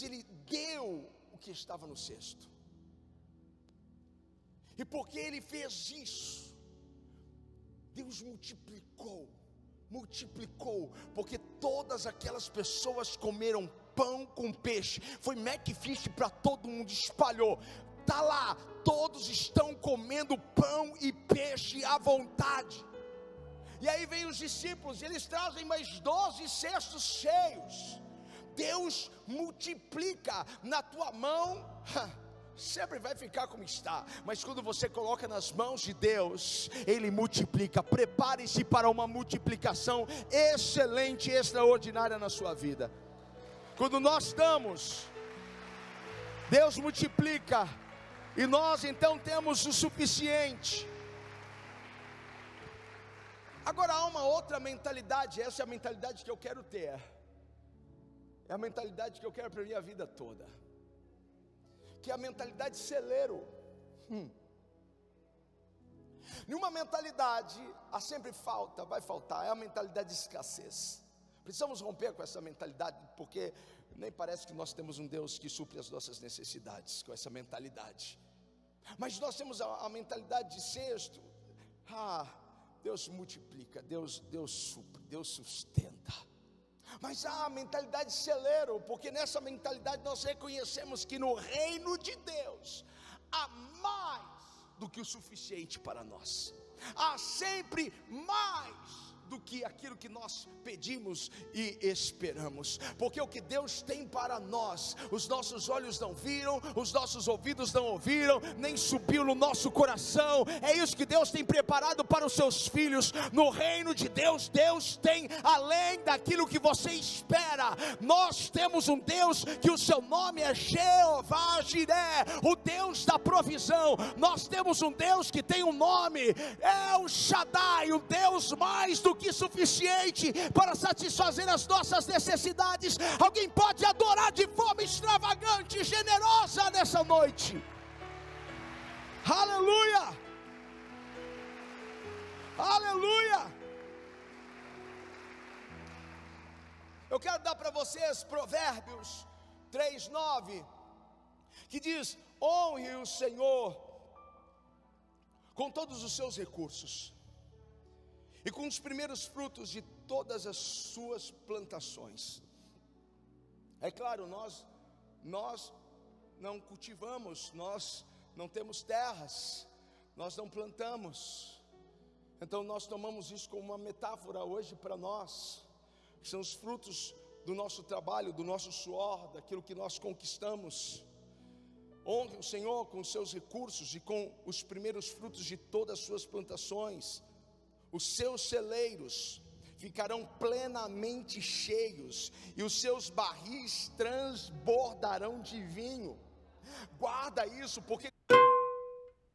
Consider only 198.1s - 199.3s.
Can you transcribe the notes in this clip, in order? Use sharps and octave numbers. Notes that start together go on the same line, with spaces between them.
B4 C6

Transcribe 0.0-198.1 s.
ele deu o que estava no cesto. E porque ele fez isso, Deus multiplicou, multiplicou, porque todas aquelas pessoas comeram pão com peixe. Foi Macfish para todo mundo, espalhou. Tá lá, todos estão comendo pão e peixe à vontade. E aí vem os discípulos, e eles trazem mais 12 cestos cheios. Deus multiplica na tua mão. sempre vai ficar como está, mas quando você coloca nas mãos de Deus, Ele multiplica. Prepare-se para uma multiplicação excelente, extraordinária na sua vida. Quando nós damos, Deus multiplica, e nós então temos o suficiente. Agora há uma outra mentalidade, essa é a mentalidade que eu quero ter, é a mentalidade que eu quero para a minha vida toda, que é a mentalidade celeiro. Hum. Nenhuma mentalidade, há sempre falta, vai faltar, é a mentalidade de escassez. Precisamos romper com essa mentalidade, porque nem parece que nós temos um Deus que supre as nossas necessidades com essa mentalidade. Mas nós temos a, a mentalidade de sexto. Ah, Deus multiplica, Deus, Deus supre, Deus sustenta. Mas há a mentalidade de celeiro, porque nessa mentalidade nós reconhecemos que no reino de Deus há mais do que o suficiente para nós. Há sempre mais do que aquilo que nós pedimos e esperamos, porque o que Deus tem para nós, os nossos olhos não viram, os nossos ouvidos não ouviram, nem subiu no nosso coração, é isso que Deus tem preparado para os seus filhos, no reino de Deus, Deus tem além daquilo que você espera, nós temos um Deus que o seu nome é Jeová Jiré, o Deus da provisão, nós temos um Deus que tem um nome, é o Shaddai, o Deus mais do que suficiente para satisfazer as nossas necessidades. Alguém pode adorar de forma extravagante e generosa nessa noite. Aleluia! Aleluia! Eu quero dar para vocês Provérbios 3:9, que diz: honre o Senhor com todos os seus recursos e com os primeiros frutos de todas as suas plantações. É claro, nós nós não cultivamos, nós não temos terras, nós não plantamos. Então nós tomamos isso como uma metáfora hoje para nós. São os frutos do nosso trabalho, do nosso suor, daquilo que nós conquistamos. Honre o Senhor com os seus recursos e com os primeiros frutos de todas as suas plantações os seus celeiros ficarão plenamente cheios, e os seus barris transbordarão de vinho. Guarda isso, porque